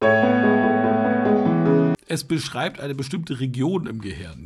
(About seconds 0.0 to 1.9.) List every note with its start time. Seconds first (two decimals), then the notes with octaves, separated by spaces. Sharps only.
0.02 A2 C#5
0.22 B3
0.43 G#3
0.63 A2
0.84 A2
1.04 B3
1.25 G#3
1.45 E3
1.65 C#3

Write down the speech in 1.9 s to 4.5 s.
Es beschreibt eine bestimmte Region im Gehirn.